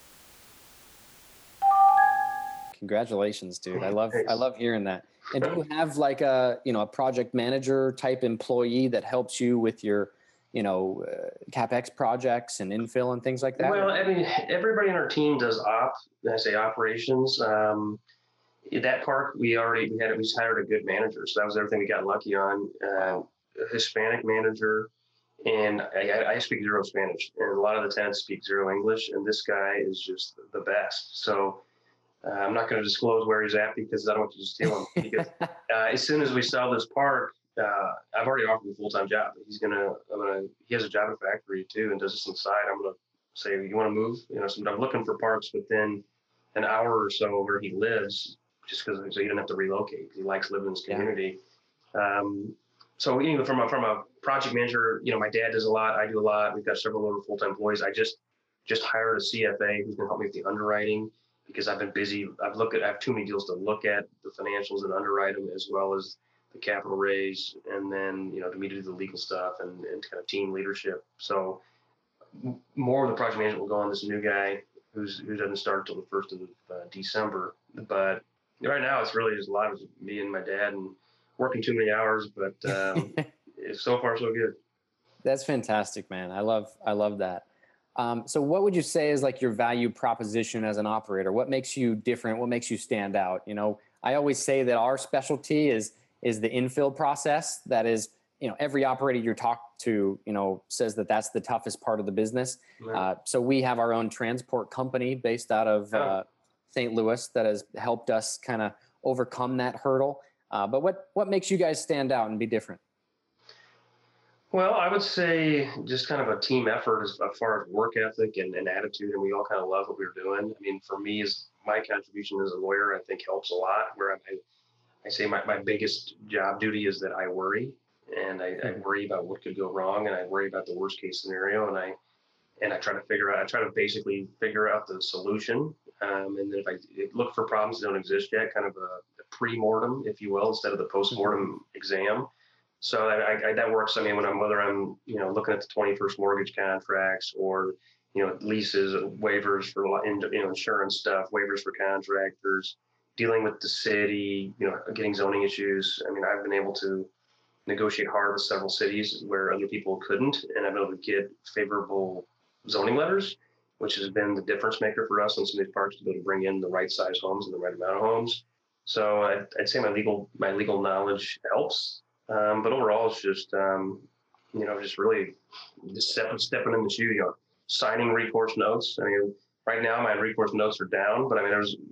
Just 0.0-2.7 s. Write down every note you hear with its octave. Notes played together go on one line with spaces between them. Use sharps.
G5
D6
G5
G#5
G#6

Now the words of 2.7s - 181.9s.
Congratulations, dude. I love Thanks. I love hearing that. And do you have like a you know a project manager type employee that helps you with your you know uh, capex projects and infill and things like that? Well, I mean, everybody in our team does op. I say operations. Um, that park, we already we had we just hired a good manager, so that was everything we got lucky on. Uh, Hispanic manager and I, I, speak zero Spanish, and a lot of the tenants speak zero English, and this guy is just the best. So Uh, I'm not going to disclose where he's at because I don't want you to steal him. Because uh, as soon as we sell this park, uh, I've already offered him a full time job. He's gonna, I'm gonna, he has a job at a factory too, and does this inside. I'm gonna say, you want to move? You know, so I'm looking for parks within an hour or so where he lives, just because so he doesn't have to relocate. He likes living in his community. Yeah. Um, so you know, from a from a project manager, you know, my dad does a lot. I do a lot. We've got several other full time employees. I just just hired a CFA who's going to help me with the underwriting because I've been busy. I've looked at. I have too many deals to look at the financials and underwrite them as well as the capital raise, and then you know to me to do the legal stuff and, and kind of team leadership. So more of the project management will go on this new guy who's who doesn't start until the first of uh, December. But right now, it's really just a lot of me and my dad and working too many hours. But um, so far, so good. That's fantastic, man. I love I love that. Um, so, what would you say is like your value proposition as an operator? What makes you different? What makes you stand out? You know, I always say that our specialty is is the infill process. That is, you know, every operator you talk to, you know, says that that's the toughest part of the business. Right. Uh, so we have our own transport company based out of oh. uh, St. Louis that has helped us kind of overcome that hurdle. Uh, but what what makes you guys stand out and be different? Well, I would say just kind of a team effort as, far as work ethic and, and, attitude, and we all kind of love what we are doing. I mean, for me, as my contribution as a lawyer, I think helps a lot. Where I, I say my, my biggest job duty is that I worry, and I, I mm-hmm. worry about what could go wrong, and I worry about the worst case scenario, and I and I try to figure out. I try to basically figure out the solution, um, and then if I look for problems that don't exist yet, kind of a, a pre-mortem, if you will, instead of the post-mortem exam so I, I, that works. I mean, when I'm whether I'm you know looking at the 21st mortgage contracts or you know leases, waivers for you know insurance stuff, waivers for contractors, dealing with the city, you know, getting zoning issues. I mean, I've been able to negotiate hard with several cities where other people couldn't, and I've been able to get favorable zoning letters, which has been the difference maker for us in some of these parks to be able to bring in the right size homes and the right amount of homes. So I'd, I'd say my legal my legal knowledge helps um, but overall, it's just um, you know just really just stepping stepping in the shoe. You know, signing recourse notes. I mean, right now my recourse notes are down, but I mean, there was